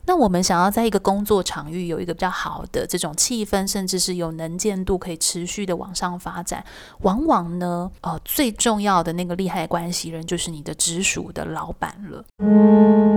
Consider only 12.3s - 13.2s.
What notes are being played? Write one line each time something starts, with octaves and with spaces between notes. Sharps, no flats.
G#3 A3